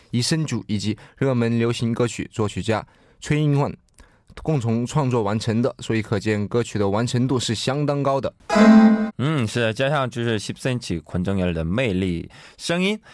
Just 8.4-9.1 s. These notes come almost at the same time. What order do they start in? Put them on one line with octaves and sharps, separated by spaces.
G#4 E4 G#3 A3 C4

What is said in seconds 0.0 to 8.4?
宜生主以及热门流行歌曲作曲家崔英焕共同创作完成的，所以可见歌曲的完成度是相当高的。